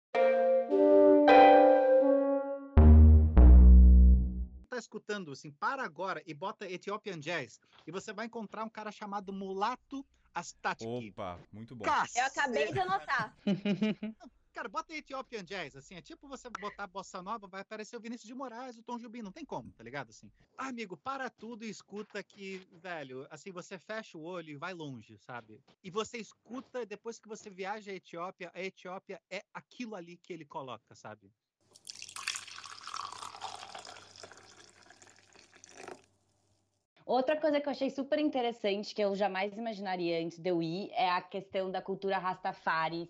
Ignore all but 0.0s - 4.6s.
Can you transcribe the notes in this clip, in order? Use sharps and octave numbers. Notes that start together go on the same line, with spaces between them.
A#3 C5
D4 G4
C#3 B4 C5 G5
C#4
D#2
B1